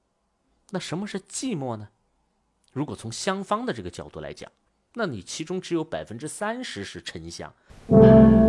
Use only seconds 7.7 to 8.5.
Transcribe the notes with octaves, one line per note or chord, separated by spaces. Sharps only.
C2 C3 E3 A3 C4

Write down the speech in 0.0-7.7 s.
那什么是寂寞呢？如果从香方的这个角度来讲，那你其中只有百分之三十是沉香，